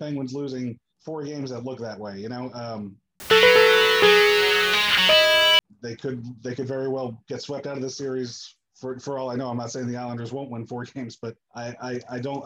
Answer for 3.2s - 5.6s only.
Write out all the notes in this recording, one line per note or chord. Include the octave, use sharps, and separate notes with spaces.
F#3 A4
B4
A4
F#3 G#4
G#3
F#3
E4 D#5